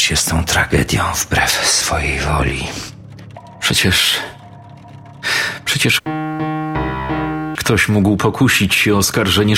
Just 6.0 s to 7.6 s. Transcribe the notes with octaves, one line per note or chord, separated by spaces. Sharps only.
D#3
D#3
C2
D#3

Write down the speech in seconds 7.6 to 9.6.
ktoś mógł pokusić się o oskarżenie